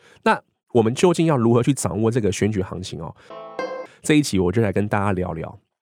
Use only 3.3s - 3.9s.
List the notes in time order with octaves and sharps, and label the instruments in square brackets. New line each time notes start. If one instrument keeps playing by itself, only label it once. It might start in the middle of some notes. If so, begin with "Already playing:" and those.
Already playing: [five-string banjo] E3 A3 C4
C5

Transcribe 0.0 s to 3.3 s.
那我们究竟要如何去掌握这个选举行情哦？